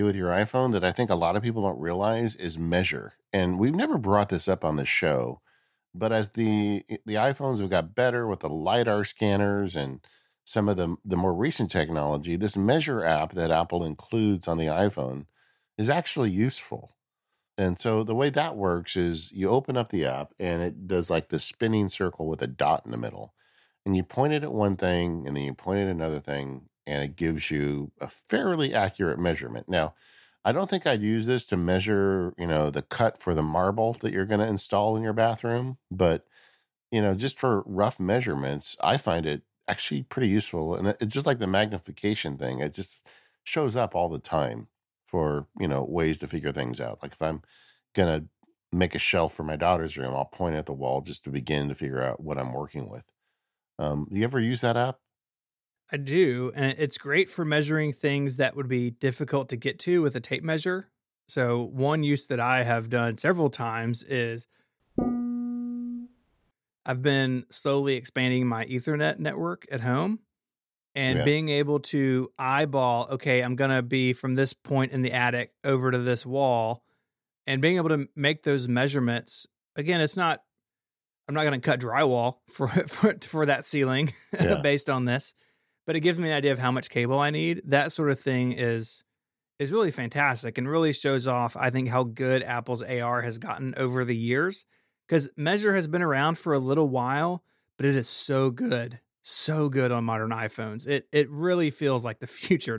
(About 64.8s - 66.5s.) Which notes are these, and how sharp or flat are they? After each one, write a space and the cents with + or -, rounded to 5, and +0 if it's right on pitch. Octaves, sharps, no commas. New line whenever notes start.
B3 -40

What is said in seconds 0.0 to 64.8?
do with your iPhone that I think a lot of people don't realize is measure. And we've never brought this up on the show, but as the the iPhones have got better with the lidar scanners and some of the the more recent technology, this measure app that Apple includes on the iPhone is actually useful. And so the way that works is you open up the app and it does like the spinning circle with a dot in the middle. And you point it at one thing and then you point it at another thing and it gives you a fairly accurate measurement. Now, I don't think I'd use this to measure, you know, the cut for the marble that you're going to install in your bathroom, but you know, just for rough measurements, I find it actually pretty useful and it's just like the magnification thing. It just shows up all the time for, you know, ways to figure things out. Like if I'm going to make a shelf for my daughter's room, I'll point at the wall just to begin to figure out what I'm working with. Um, do you ever use that app? I do, and it's great for measuring things that would be difficult to get to with a tape measure. So, one use that I have done several times is